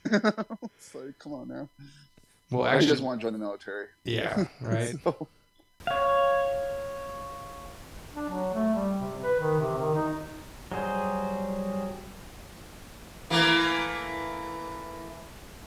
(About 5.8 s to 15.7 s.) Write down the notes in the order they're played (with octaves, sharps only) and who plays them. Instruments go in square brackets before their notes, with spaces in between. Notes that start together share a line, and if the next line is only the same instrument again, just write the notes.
[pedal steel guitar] C#5 F5
[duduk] D4
F#3
A3
G3
C3
B4
D#3
C3
D#3
D#4
[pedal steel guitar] F#3 G3 G#4 C5
[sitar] E3 A3 A#3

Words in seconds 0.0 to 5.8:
it's like, come on now. Well, he actually, doesn't want to join the military. yeah, right. So,